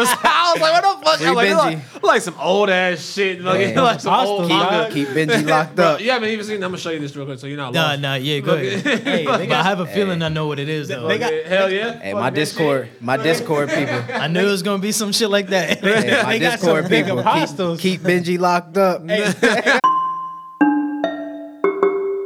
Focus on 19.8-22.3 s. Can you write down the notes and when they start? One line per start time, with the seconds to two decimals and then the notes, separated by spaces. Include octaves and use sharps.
19.84 C6
20.61 D4
21.04 E5
21.64 G4
21.83 G4